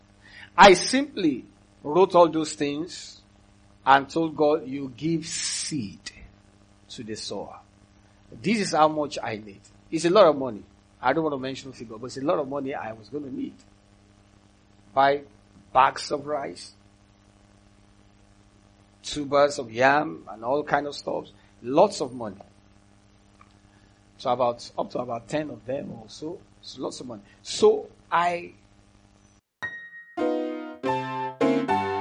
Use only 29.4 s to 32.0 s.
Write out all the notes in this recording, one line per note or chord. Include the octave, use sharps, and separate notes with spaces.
A#6
B3 D#4 F4
C3 C4 A5
D3 A#3 C4 C#4 E4
G2 F#5 A5